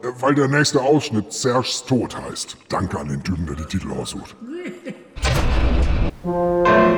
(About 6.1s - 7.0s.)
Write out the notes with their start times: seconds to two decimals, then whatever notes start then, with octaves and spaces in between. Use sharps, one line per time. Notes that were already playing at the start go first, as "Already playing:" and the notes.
6.24 F3
6.65 B1 A3 C5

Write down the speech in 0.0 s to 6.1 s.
Äh, weil der nächste Ausschnitt Serges Tod heißt. Danke an den Typen, der die Titel aussucht.